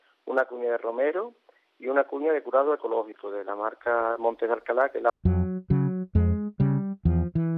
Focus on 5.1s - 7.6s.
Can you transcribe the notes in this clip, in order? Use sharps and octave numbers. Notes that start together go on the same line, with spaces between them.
F2 F#3
C#3 F#3
F2 G#3
C#3 G3
E2 F3
E3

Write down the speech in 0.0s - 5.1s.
una cuña de romero y una cuña de curado ecológico de la marca Montes de Alcalá, que es la